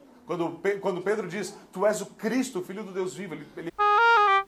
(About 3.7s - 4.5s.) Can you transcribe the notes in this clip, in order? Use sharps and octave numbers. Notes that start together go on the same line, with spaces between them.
G#4
A#4
G#4
G4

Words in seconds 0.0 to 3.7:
Quando, quando Pedro diz, Tu és o Cristo, o Filho do Deus vivo, ele, ele